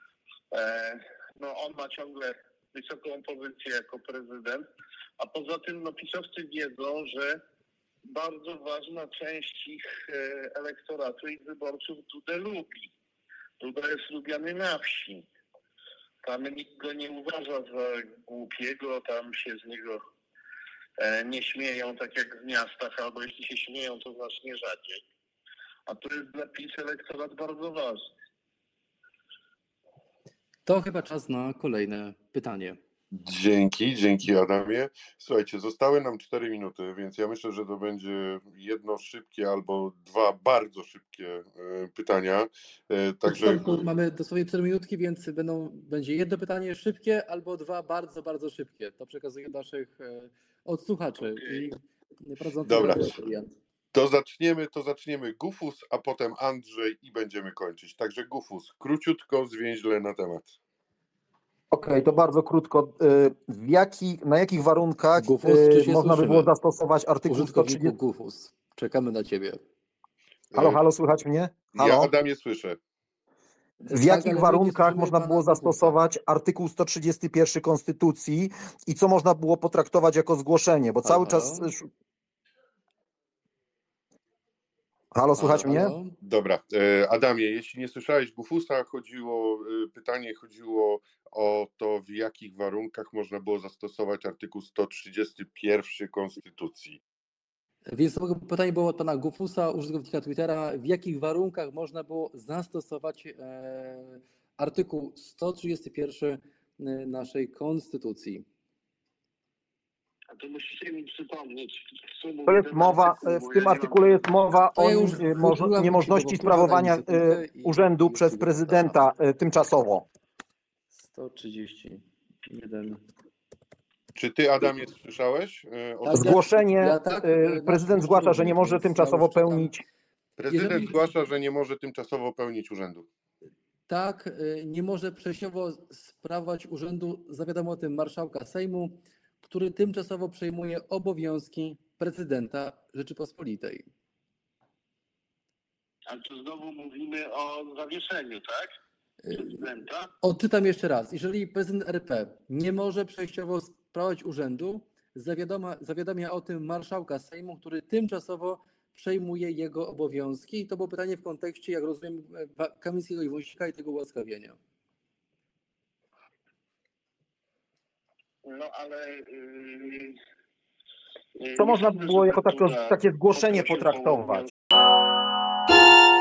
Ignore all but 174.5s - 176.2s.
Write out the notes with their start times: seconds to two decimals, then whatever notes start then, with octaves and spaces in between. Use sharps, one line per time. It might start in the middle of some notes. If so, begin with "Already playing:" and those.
174.71 F#3 G#3 B3 F#7
175.69 F4 G#4 B4 A5 A#5 F6 A6